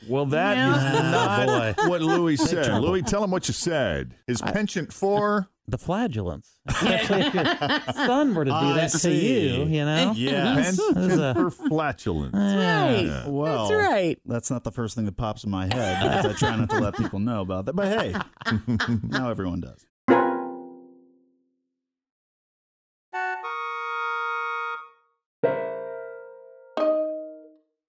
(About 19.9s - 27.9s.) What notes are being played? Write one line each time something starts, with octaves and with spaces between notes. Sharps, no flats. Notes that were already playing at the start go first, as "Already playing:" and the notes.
C4 C#4 F4 A#4 B4 G#5
F#4 F#5 A5
A#4 C#6 D#6
A#4 C5 E5
D#4 D#5